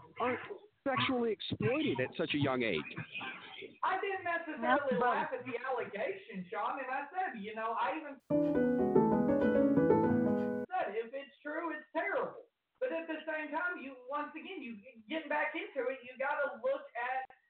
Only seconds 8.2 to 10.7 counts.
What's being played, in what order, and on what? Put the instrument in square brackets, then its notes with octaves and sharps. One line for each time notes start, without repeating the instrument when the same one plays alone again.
[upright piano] E3 [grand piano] D4 D5
[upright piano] C#4
[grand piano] B3 B4
[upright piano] C#4
[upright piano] G#3 [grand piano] F#4
[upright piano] E3 [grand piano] A3 A4
[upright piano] G#3 [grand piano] B3 B4
[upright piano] D4 [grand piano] C#5
[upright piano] A3 [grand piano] B4
[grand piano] C#4 C#5
[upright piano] D4
[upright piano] E3 [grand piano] B4
[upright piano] A2 [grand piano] A4
[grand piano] B3 B4
[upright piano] A2
G#3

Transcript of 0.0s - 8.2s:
aren't sexually exploited at such a young age. I didn't necessarily laugh at the allegation, Sean, and I said, you know, I even